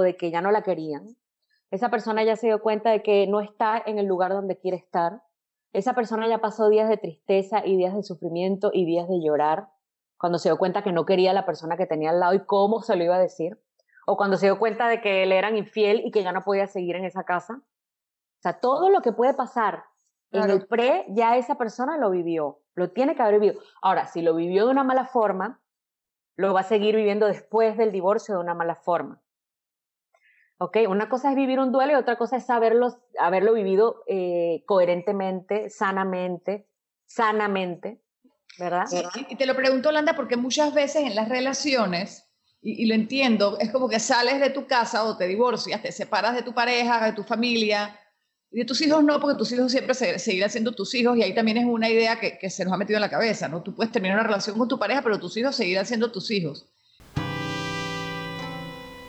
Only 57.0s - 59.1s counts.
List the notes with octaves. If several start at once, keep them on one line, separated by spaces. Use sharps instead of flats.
G#2 C#3 E3 F#3 G4 B4
C4 A4